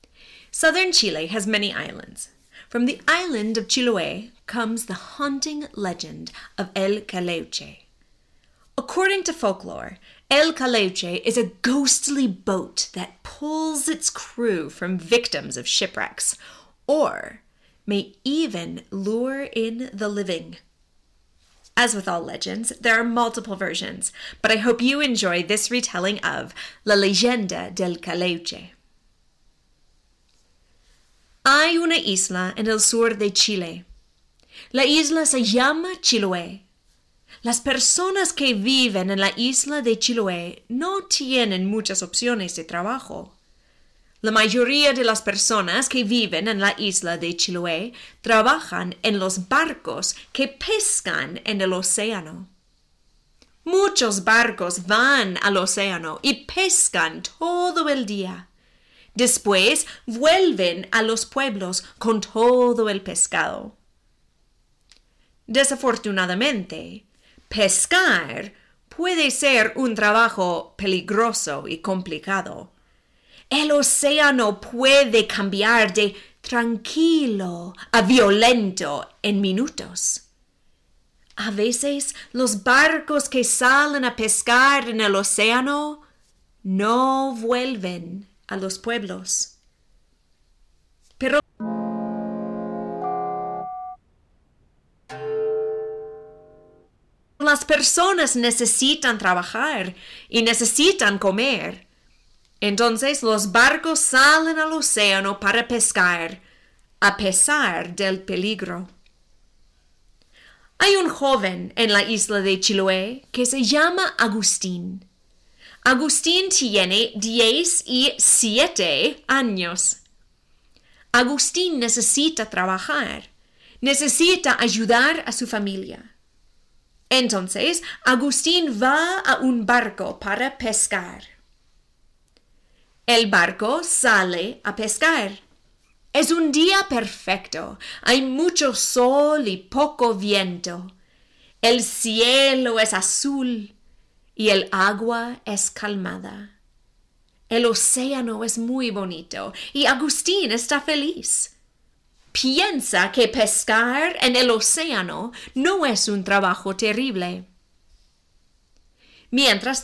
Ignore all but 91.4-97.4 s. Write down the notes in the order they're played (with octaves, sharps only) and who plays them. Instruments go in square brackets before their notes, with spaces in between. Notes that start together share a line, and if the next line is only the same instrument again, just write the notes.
[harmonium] C#3 F3 G#3 [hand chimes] A3
[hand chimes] F#5 D6
[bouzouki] C3 D#3 F4 A4